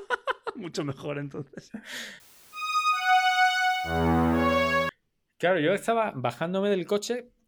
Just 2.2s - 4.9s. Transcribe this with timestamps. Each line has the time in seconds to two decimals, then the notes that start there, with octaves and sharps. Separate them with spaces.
2.52 D#6
2.92 F#5
3.83 E2
4.31 C#5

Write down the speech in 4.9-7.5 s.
Claro, yo estaba bajándome del coche